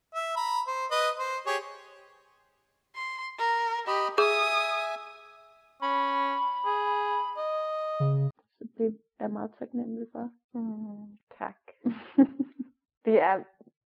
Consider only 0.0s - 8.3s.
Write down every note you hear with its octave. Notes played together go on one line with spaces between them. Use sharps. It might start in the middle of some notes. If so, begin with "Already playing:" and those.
E5
A#5 B5
C5
B4 D#5
C5
G4 G#4 C#5
C6
A#4
G4 D#5 B5
G#4 E5 G#5 D#6
C#4 B5
G#4
D#5
C#3